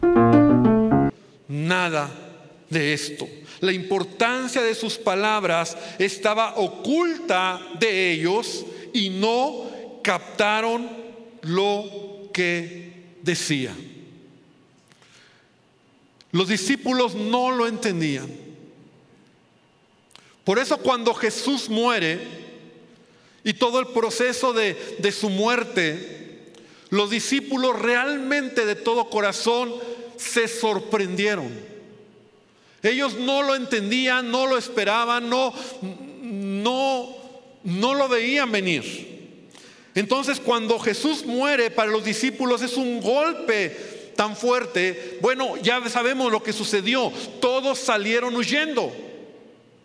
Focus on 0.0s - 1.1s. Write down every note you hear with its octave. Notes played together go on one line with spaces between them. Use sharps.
F4
A#2
D4
B2
A3
C#2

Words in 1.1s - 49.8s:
nada de esto. La importancia de sus palabras estaba oculta de ellos y no captaron lo que decía. Los discípulos no lo entendían. Por eso cuando Jesús muere y todo el proceso de, de su muerte, los discípulos realmente de todo corazón se sorprendieron. Ellos no lo entendían, no lo esperaban, no, no, no lo veían venir. Entonces cuando Jesús muere para los discípulos es un golpe tan fuerte. Bueno, ya sabemos lo que sucedió. Todos salieron huyendo.